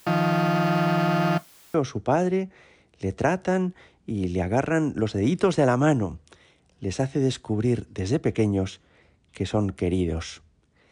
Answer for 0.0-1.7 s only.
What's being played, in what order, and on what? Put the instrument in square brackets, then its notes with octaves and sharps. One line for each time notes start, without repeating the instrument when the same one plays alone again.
[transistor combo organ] D#3 F3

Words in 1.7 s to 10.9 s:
o su padre le tratan y le agarran los deditos de la mano, les hace descubrir desde pequeños que son queridos.